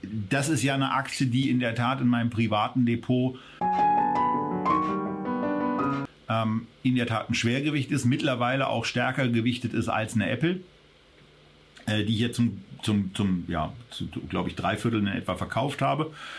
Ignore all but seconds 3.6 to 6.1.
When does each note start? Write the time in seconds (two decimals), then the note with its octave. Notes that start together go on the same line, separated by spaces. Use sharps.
3.61 F#3 G#5
3.79 D3 G#5
3.97 B3 A5
4.15 B3 B5
4.34 D3
4.51 F#3
4.66 C6
4.70 D#3 C#6
4.89 G3
5.06 G3
5.25 B3
5.43 D4
5.60 B3
5.79 C#3 D#6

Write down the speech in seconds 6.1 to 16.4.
ähm, in der Tat ein Schwergewicht ist, mittlerweile auch stärker gewichtet ist als eine Apple, äh, die ich jetzt zum, zum, zum ja, zu, glaube ich, drei Viertel in etwa verkauft habe.